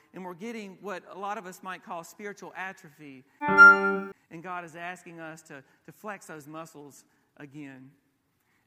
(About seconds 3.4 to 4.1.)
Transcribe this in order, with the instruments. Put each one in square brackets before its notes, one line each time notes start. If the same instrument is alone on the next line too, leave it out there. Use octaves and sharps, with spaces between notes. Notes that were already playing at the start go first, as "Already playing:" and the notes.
Already playing: [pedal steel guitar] D4
G3
[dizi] F6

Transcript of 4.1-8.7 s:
And God is asking us to, to flex those muscles again.